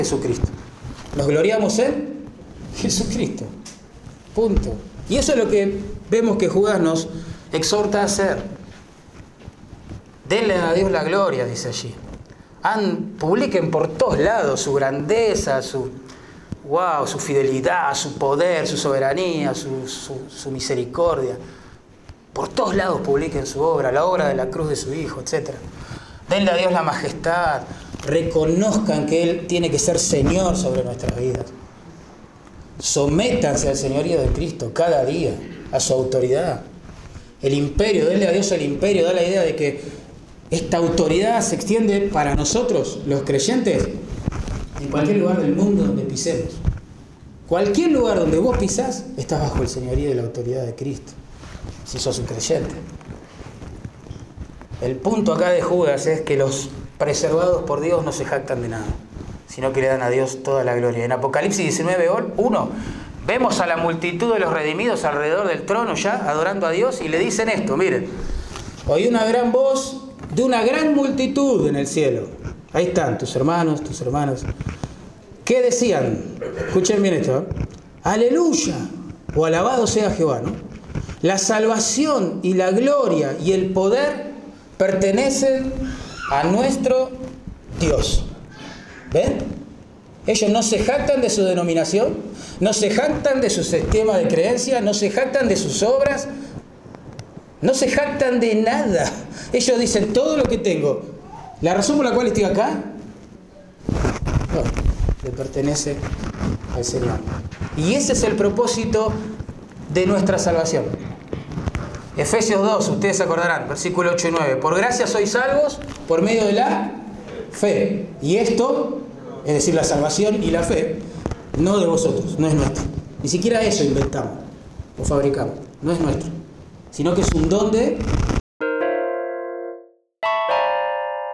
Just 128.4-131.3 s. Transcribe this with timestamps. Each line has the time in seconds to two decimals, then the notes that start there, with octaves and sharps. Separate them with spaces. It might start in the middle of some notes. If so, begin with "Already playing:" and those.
128.61 D#4 A#4 C5
128.81 F4 A#4 C5 C#5 E5 F5
130.23 E5 A5 B5 C#6
130.49 C5 D5 F5 G#5 A#5 B5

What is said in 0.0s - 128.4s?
Jesucristo. ¿Nos gloriamos en Jesucristo. Punto. Y eso es lo que vemos que Judas nos exhorta a hacer. Denle a Dios la gloria, dice allí. Han, publiquen por todos lados su grandeza, su, wow, su fidelidad, su poder, su soberanía, su, su, misericordia. Por todos lados publiquen su obra, la obra de la cruz de su Hijo, etc. Denle a Dios la majestad, reconozcan que Él tiene que ser Señor sobre nuestras vidas. Sométanse al señorío de Cristo cada día, a su autoridad. El imperio, denle a Dios el imperio, da la idea de que esta autoridad se extiende para nosotros, los creyentes, en cualquier lugar del mundo donde pisemos. Cualquier lugar donde vos pisás, estás bajo el señorío de la autoridad de Cristo, si sos un creyente. El punto acá de Judas es que los preservados por Dios no se jactan de nada sino que le dan a Dios toda la gloria. En Apocalipsis 19, 1, vemos a la multitud de los redimidos alrededor del trono ya, adorando a Dios, y le dicen esto, miren, oí una gran voz de una gran multitud en el cielo. Ahí están tus hermanos, tus hermanas. ¿Qué decían? Escuchen bien esto. ¿eh? Aleluya, o alabado sea Jehová, ¿no? La salvación y la gloria y el poder pertenecen a nuestro Dios. ¿Ven? Ellos no se jactan de su denominación, no se jactan de su sistema de creencia, no se jactan de sus obras, no se jactan de nada. Ellos dicen todo lo que tengo. La razón por la cual estoy acá le pertenece al Señor. Y ese es el propósito de nuestra salvación. Efesios 2, ustedes acordarán, versículo 8 y 9. Por gracia sois salvos por medio de la fe. Y esto, es decir, la salvación y la fe, no de vosotros, no es nuestro. Ni siquiera eso inventamos o fabricamos, no es nuestro, sino que es un don de